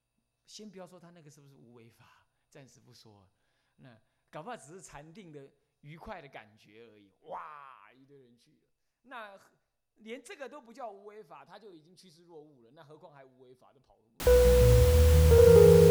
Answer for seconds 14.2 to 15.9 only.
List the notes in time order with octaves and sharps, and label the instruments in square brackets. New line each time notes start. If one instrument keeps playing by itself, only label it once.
[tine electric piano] B1 B4
B1
A#2
D#2
D#2
D#3
F#2 A#4
B4
E3 A#4
G#4
E3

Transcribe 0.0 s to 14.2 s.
先不要说他那个是不是无为法，暂时不说，那搞不好只是禅定的。愉快的感觉而已，哇，一堆人去了。那连这个都不叫无为法，他就已经趋之若鹜了。那何况还无为法都跑，